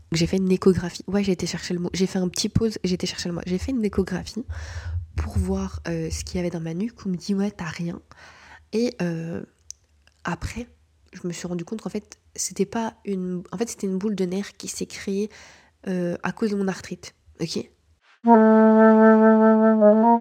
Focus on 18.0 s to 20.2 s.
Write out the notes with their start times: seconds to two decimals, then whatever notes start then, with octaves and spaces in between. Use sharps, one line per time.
18.24 A#3
18.34 A3
19.81 G#3
19.92 A3
20.02 A#3